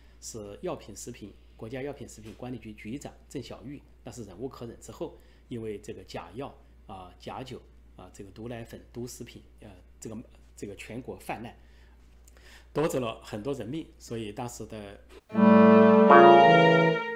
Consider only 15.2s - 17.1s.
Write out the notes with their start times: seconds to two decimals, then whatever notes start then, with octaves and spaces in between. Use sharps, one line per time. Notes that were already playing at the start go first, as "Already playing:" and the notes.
15.33 A2 G3 A3
16.10 C#3 F4 A#4
16.45 E3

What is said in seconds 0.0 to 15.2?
是药品食品国家药品食品管理局局长郑小玉，那是忍无可忍之后，因为这个假药啊、假酒啊、这个毒奶粉、毒食品，呃，这个这个全国泛滥，夺走了很多人命，所以当时的